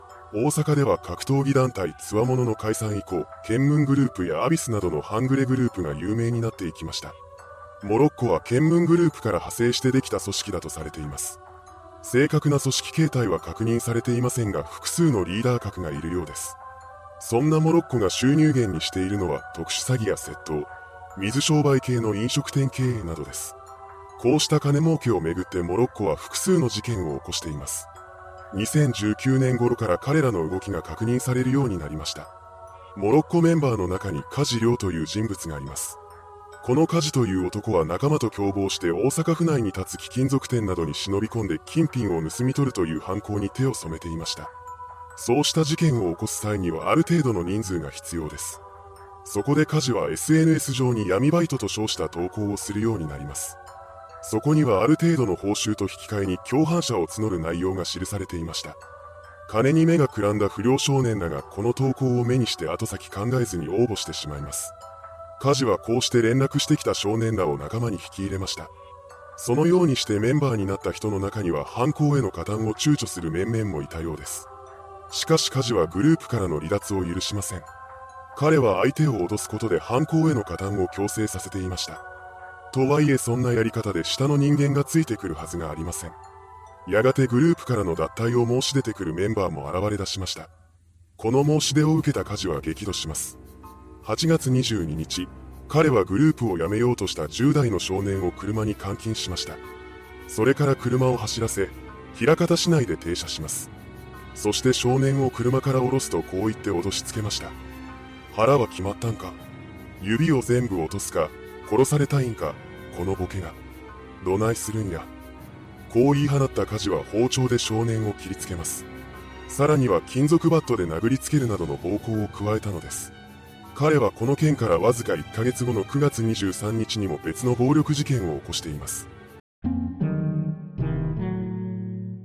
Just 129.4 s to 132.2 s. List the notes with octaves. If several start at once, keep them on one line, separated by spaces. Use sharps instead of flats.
F2 A#3 C4 C#4
D3 D#3 F#3 G3
D1 C3 D#3 E3
A2 F#3